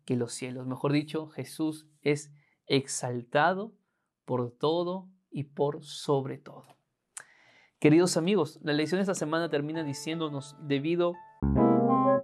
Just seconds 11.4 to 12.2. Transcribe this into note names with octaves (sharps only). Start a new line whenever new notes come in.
C#2
C3 G#3 A#3 B3 E4
C4
C#5